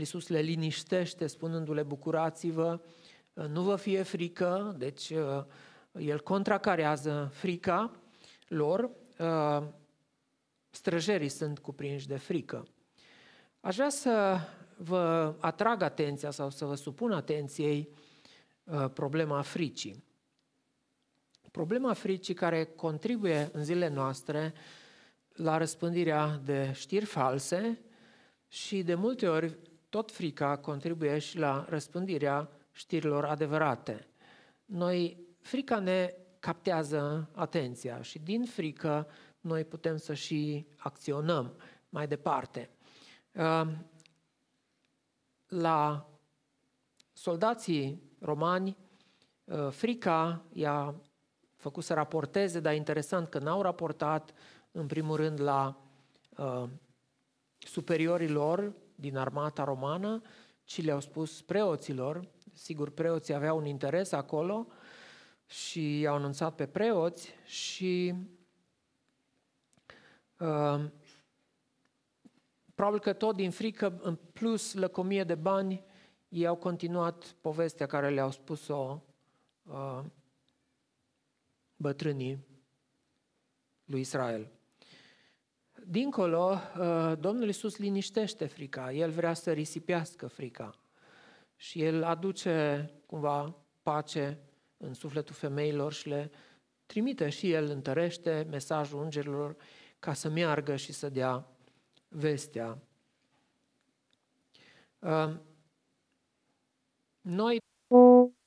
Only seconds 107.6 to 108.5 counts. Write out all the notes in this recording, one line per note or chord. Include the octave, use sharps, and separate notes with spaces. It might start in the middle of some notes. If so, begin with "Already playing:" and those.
B3